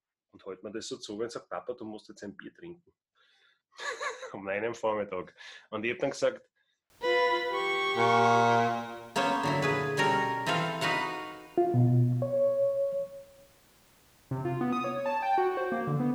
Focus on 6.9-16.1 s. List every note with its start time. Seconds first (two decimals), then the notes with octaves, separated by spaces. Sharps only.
7.02 F4 B4
7.51 G4 C#6
7.97 A#2
9.16 A#3 B3 C#4 C5 C#5
9.43 D3 F#3 E4
9.62 A#2 G#4 B4
9.97 B2 G3 C#4 A4 A#4 A#5
10.46 E3 C4 F4 A4 F5
10.81 D#4 F#4 B4 F5 F#5
11.58 F4
11.74 B2
12.22 C#5
14.31 C3
14.45 F4
14.61 B3
14.73 D#6
14.84 C#5
15.06 A5
15.22 G5
15.38 F#4
15.57 C5
15.72 A#3
15.87 D3
16.00 B3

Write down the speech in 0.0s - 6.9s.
Und hält mir das so zu, wenn sie sagt, Papa, du musst jetzt ein Bier trinken. neun am Vormittag. Und ich habe dann gesagt,